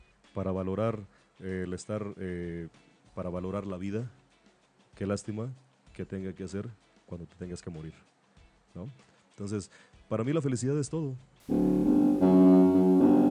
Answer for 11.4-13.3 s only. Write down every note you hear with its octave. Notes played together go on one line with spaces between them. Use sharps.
D1
G1
F#2
F#2
G1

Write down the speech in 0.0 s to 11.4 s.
Para valorar eh, el estar, eh, para valorar la vida, qué lástima que tenga que hacer cuando te tengas que morir, ¿no? Entonces, para mí la felicidad es todo.